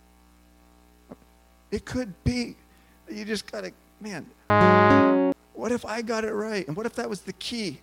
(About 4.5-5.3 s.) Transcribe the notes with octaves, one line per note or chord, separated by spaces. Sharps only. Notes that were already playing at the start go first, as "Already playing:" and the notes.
Already playing: G#2 G#3
F#3
C#4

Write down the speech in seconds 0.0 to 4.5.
It could be. You just got to, man,